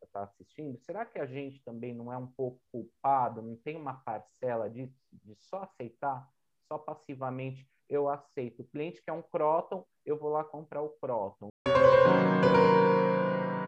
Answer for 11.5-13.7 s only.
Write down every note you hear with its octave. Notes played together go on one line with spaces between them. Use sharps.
C3 C#5
C5
B4
C5
D#3 F#3 A#3 C#4
C3 B4
A#4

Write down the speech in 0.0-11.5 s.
tá assistindo, será que a gente também não é um pouco culpado, não tem uma parcela de, de só aceitar, só passivamente eu aceito. O cliente quer um Croton, eu vou lá comprar o Croton.